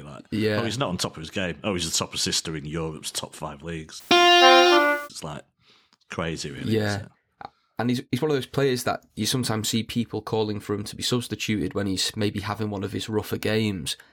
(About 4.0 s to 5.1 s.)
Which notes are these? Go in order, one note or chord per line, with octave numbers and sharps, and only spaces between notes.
F4
C4
D4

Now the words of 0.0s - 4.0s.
Like, yeah, oh, he's not on top of his game. Oh, he's the top assister in Europe's top five leagues.